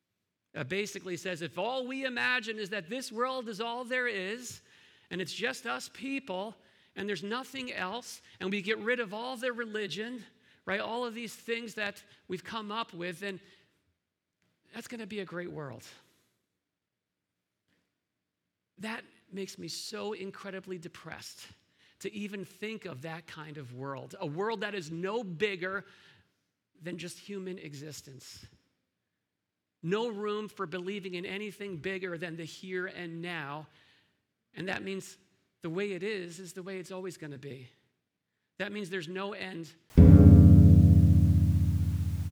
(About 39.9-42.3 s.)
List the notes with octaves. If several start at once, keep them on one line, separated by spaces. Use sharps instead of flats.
E2 G2 C#3